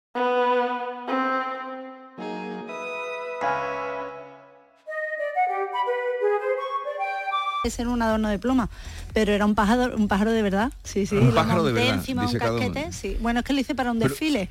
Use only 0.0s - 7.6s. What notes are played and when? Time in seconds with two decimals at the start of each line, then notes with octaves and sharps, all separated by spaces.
0.15 B3
1.08 C4
2.18 F#3 A#3 D#4 G#4
2.69 B4 E5 D#6
3.41 C#2 C#4 F5 G#5 B5
4.87 D#5
5.18 D5
5.36 F#5
5.48 G4
5.72 B5
5.86 B4
6.22 G#4
6.40 C5
6.58 C#6
6.85 D5
6.99 G5
7.32 D6